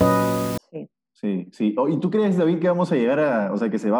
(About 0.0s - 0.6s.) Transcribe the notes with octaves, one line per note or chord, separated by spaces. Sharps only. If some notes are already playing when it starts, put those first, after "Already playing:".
A#2 F#3 C#4 B4 D#5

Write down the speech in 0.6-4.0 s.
Sí. Sí. Oh, ¿Y tú crees, David, que vamos a llegar a, o sea, que se va